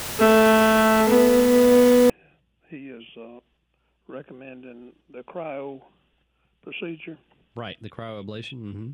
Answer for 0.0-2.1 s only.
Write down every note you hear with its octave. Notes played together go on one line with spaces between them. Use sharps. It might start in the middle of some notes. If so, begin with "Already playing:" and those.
A3
B3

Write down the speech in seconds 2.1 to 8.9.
he is uh, recommending the cryo procedure. Right, the cryoablation.